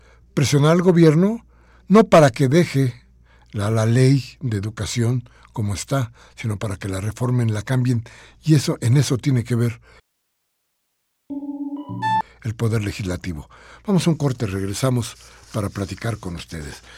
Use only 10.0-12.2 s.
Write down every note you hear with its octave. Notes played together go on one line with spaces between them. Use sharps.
C#4 D4
B5
A#2 F#3
A5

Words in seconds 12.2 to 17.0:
el poder legislativo. Vamos a un corte, regresamos para platicar con ustedes.